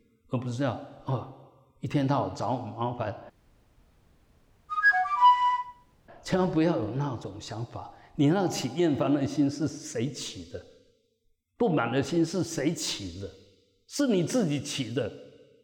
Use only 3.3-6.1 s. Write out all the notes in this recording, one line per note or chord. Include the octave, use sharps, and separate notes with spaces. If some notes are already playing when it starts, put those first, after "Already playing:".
D#6
G#6
F#5
D6
B5